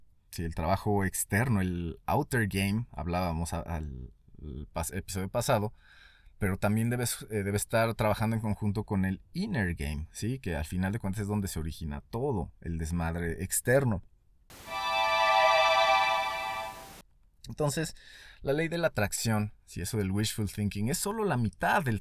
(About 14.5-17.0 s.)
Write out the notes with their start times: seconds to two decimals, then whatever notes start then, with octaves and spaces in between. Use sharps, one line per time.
14.70 E5 G5 A5 B5 D6